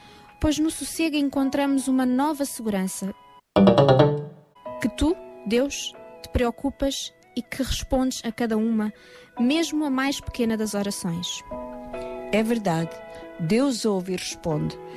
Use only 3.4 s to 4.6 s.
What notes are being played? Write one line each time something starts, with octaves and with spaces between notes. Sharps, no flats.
G2
A#2
C#3
C3
D3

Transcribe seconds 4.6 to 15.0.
que tu, Deus, te preocupas e que respondes a cada uma, mesmo a mais pequena das orações. É verdade. Deus ouve e responde.